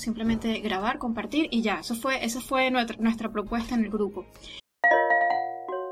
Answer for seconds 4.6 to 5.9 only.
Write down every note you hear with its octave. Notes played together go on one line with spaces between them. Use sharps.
F5
F4 A#4 C#5 D#5
F5
F5
F#5
F#4 C#5